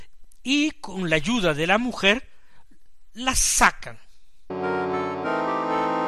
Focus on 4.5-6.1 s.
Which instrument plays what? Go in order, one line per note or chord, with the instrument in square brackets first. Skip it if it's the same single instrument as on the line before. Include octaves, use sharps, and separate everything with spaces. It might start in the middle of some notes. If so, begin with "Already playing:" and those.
Already playing: [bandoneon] F#2 D3 F#3
A#4
A4
E3 A3 C4 D#4 A#4
G4
A4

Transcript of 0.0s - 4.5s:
y con la ayuda de la mujer la sacan.